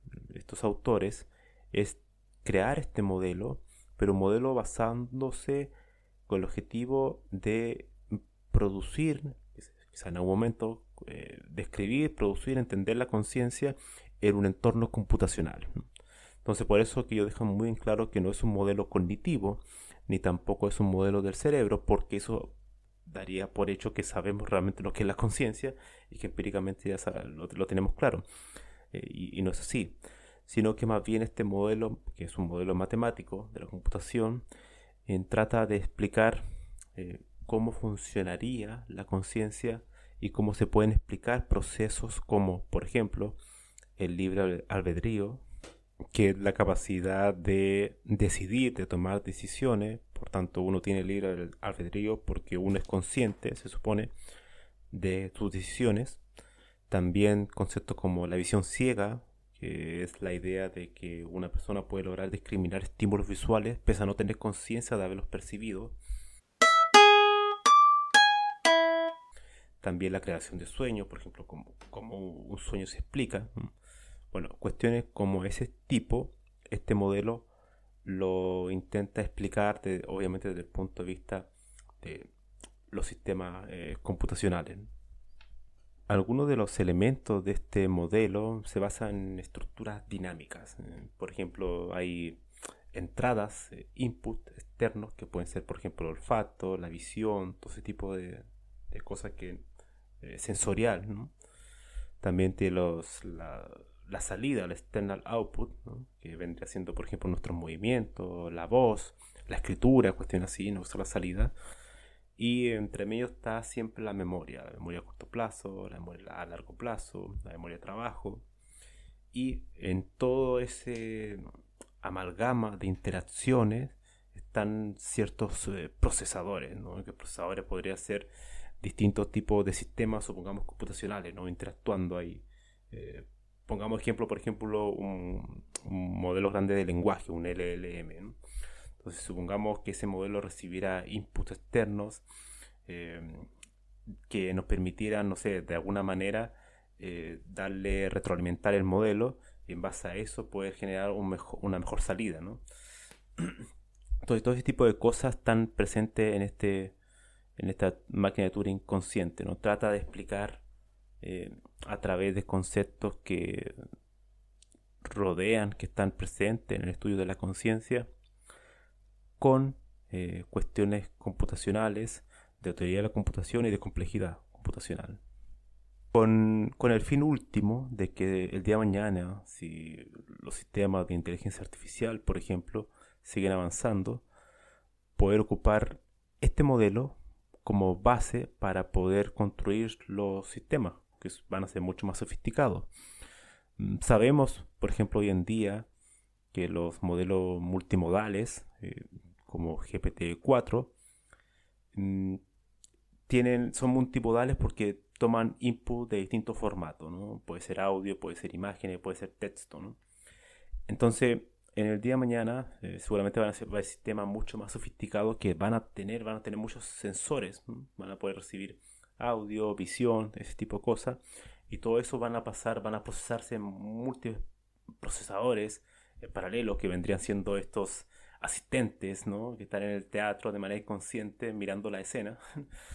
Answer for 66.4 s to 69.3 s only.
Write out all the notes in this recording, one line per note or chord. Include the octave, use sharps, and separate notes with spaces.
E5
G#4
D6
G#5
E4